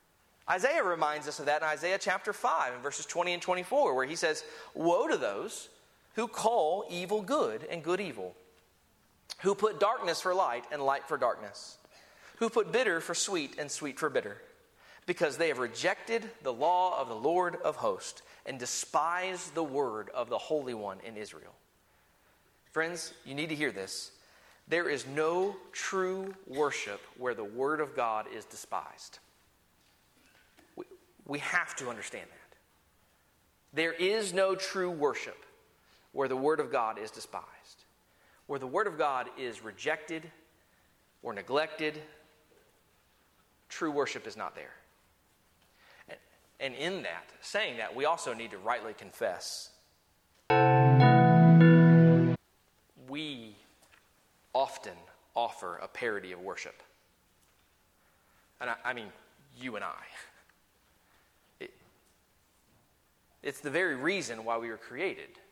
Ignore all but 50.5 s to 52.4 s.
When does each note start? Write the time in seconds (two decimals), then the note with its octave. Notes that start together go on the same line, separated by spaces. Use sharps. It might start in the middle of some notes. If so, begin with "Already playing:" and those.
Already playing: C3 E4 A4 C5 F#5 A5
50.70 D3
51.00 E3 A3 E4 B4 F#5
51.30 B2
51.61 B3 E4 B4